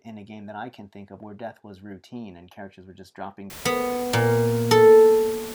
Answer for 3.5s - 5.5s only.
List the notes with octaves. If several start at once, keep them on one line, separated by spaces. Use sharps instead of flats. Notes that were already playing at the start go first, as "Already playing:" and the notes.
B3
A#2
A4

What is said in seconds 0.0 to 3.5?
in a game that I can think of where death was routine and characters were just dropping